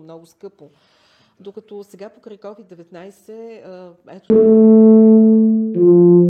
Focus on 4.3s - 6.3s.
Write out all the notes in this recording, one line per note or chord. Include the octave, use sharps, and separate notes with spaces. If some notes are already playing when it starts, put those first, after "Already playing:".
Already playing: A3
F3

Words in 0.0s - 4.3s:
много скъпо. Докато сега покрай COVID-19, ето,